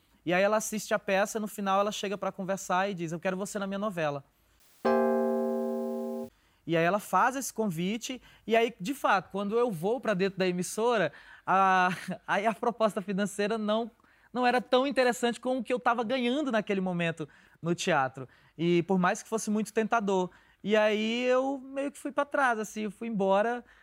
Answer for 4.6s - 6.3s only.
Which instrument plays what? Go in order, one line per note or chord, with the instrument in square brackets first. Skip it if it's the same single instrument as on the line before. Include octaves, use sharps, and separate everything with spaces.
[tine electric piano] A#3 G4 C5 E5 G#5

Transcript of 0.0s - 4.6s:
E aí ela assiste a peça, no final ela chega para conversar e diz: "Eu quero você na minha novela".